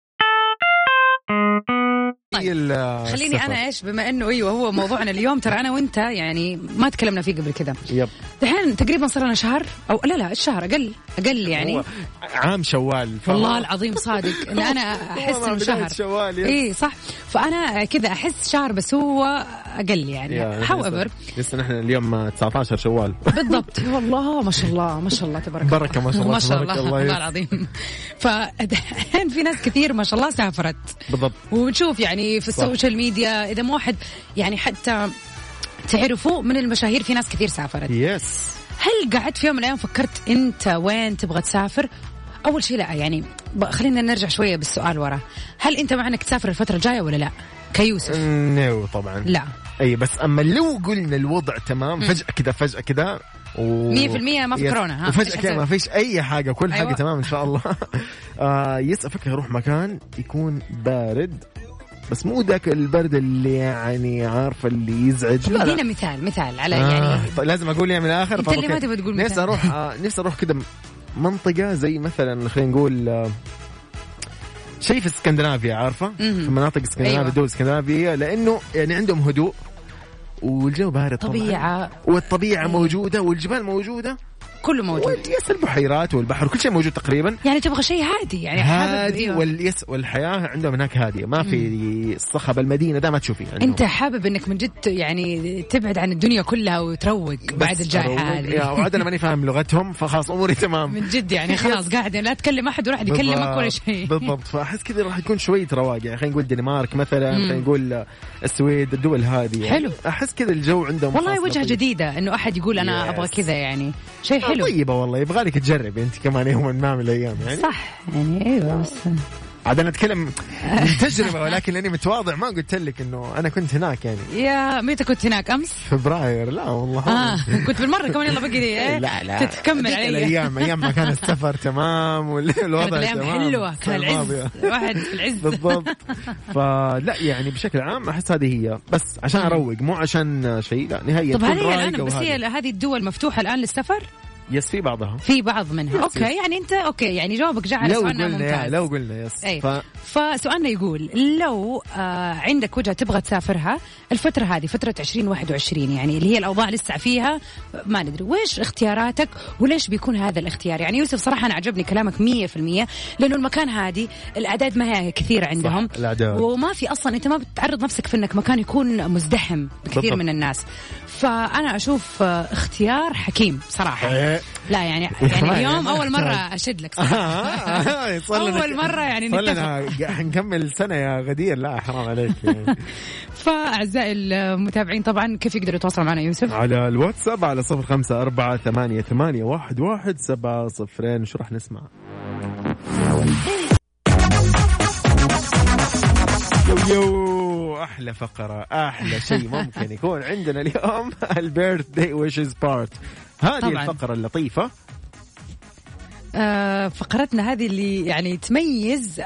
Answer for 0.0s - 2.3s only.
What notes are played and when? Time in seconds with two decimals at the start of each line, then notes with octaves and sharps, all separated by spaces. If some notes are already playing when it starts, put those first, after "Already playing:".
0.21 A4
0.62 F5
0.87 C5
1.29 G#3
1.69 B3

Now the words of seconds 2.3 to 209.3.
طيب. خليني. أنا إيش بما إنه أيوه هو موضوعنا اليوم ترى أنا وأنت يعني ما تكلمنا فيه قبل كذا يب دحين تقريبا صار لنا شهر أو لا لا الشهر أقل أقل يعني عام شوال ف- والله العظيم صادق إن أنا أحس إنه شهر شوال،. اي صح فأنا كذا أحس شهر بس هو أقل يعني. يا however لسه- نحن اليوم 19 شوال. بالضبط. والله ما شاء الله ما شاء الله تبارك بركة ما شاء الله، ما شاء الله الله، والله. العظيم. فالحين في ناس كثير ما شاء الله سافرت. بالضبط. ونشوف يعني في. ال social media إذا مو واحد يعني حتى تعرفوا من المشاهير في ناس كثير سافرت. yes هل قعدت في يوم من الأيام فكرت أنت وين تبغى تسافر؟ أول شيء لا يعني خلينا نرجع شوية بالسؤال ورا. هل أنت مع أنك تسافر الفترة الجاية ولا لا؟ كيوسف. no طبعا. لا. أي بس أما لو قلنا الوضع تمام فجأة كذا فجأة كذا و... 100% ما في. كورونا، ها؟ إيش كذا؟ ما فيش أي حاجة كل حاجة أيوة. تمام إن شاء الله آه yes أفكر أروح مكان يكون بارد بس مو ذاك البرد اللي يعني عارفه اللي يزعج لا لا مثال مثال على آه يعني طيب لازم أقول يعني من الآخر طب اللي ما. تبغى تقول نفسي. أروح آه نفسي أروح كذا منطقة زي مثلا خلينا نقول آه شيء في اسكندنافيا عارفة. في مناطق اسكندنافيا. أيوة. دول اسكندنافية لأنه يعني عندهم هدوء والجو بارد طبعا طبيعة والطبيعة أيوة. موجودة والجبال موجودة كله موجود. يس البحيرات والبحر كل شيء موجود تقريبا. يعني تبغى شيء هادي يعني هادي أيوة. واليس والحياة عندهم هناك هادية. ما في صخب المدينة ده ما تشوفيه. أنت حابب إنك من جد يعني تبعد عن الدنيا كلها وتروق بعد الجائحة هذه. وعاد أنا ماني فاهم لغتهم فخلاص أموري تمام. من جد يعني خلاص قاعد لا تكلم أحد ولا أحد يكلمك ولا. شيء. بالضبط. فأحس كذا راح يكون شوية رواق. يعني خلينا نقول الدنمارك مثلا خلينا نقول السويد الدول هذه يعني. حلو. أحس كذا الجو عندهم والله وجهة. جديدة إنه أحد يقول أنا. أبغى كذا يعني. شيء حلو طيبة والله يبغى لك تجرب أنت كمان يوم ما من الأيام يعني صح يعني إيوه بس عاد أنا أتكلم من تجربة ولكن لأني متواضع ما قلت لك إنه أنا كنت هناك يعني يا متى كنت هناك أمس؟ فبراير لا والله آه كنت بالمرة كمان يلا بقي إيه؟ لا لا تتكمل ذيك علي الأيام أيام ما كان السفر تمام والوضع كانت الأيام تمام حلوة كان العز. الواحد في العز بالضبط فلا يعني بشكل عام أحس هذه هي بس عشان أروق مو عشان شيء لا نهايه طب هل هي الآن بس. هي هذه الدول مفتوحة الآن للسفر؟ يس في بعضها في بعض منها yes، okay yes. يعني أنت okay يعني جوابك جاء على لو سؤالنا ممتاز لو قلنا yes أي. ف فسؤالنا يقول لو آه عندك وجهة تبغى تسافرها الفترة هذه فترة 2021 يعني اللي هي الأوضاع لسه فيها ما ندري وش اختياراتك وليش بيكون هذا الاختيار يعني يوسف صراحة أنا عجبني كلامك 100% لأنه المكان هادي الأعداد ما هي كثيره عندهم الأعداد. وما في أصلا أنت ما بتعرض نفسك في إنك مكان يكون مزدحم بكثير بالضبط. من الناس فأنا أشوف آه، اختيار حكيم صراحة إيه. لا يعني يعني اليوم أول مرة. أشد لك. آه، لنا- أول مرة يعني نتفق. حنكمل سنة يا غدير لا حرام عليك يعني. فأعزائي المتابعين طبعا كيف يقدروا يتواصلوا معنا يوسف؟ على الواتساب على صفر خمسة أربعة ثمانية, ثمانية واحد, واحد سبعة صفرين شو راح نسمع يو يو أحلى فقرة أحلى شيء ممكن يكون عندنا اليوم ال birthday wishes part هذه طبعاً. الفقرة اللطيفة. آه فقرتنا هذه اللي يعني تميز